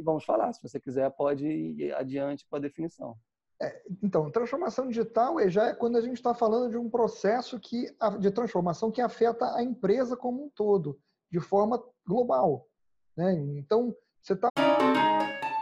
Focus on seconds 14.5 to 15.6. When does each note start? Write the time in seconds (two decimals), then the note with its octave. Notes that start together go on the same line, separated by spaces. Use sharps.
14.57 C#4 D#4 E4 D5
14.80 C4 F#4 A4
14.94 G#3 D#4
15.20 C#5
15.42 A5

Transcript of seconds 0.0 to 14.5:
vamos falar. Se você quiser, pode ir adiante com a definição. É, então, transformação digital é já é quando a gente está falando de um processo que, de transformação que afeta a empresa como um todo, de forma global. Né? Então, você está